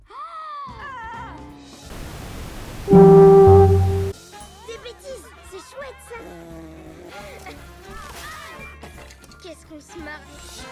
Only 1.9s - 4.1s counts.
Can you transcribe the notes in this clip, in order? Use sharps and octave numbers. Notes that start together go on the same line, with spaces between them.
E3 F#3 D4 G4
F#2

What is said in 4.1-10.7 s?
Des bêtises! C'est chouette ça! Qu'est-ce qu'on se marre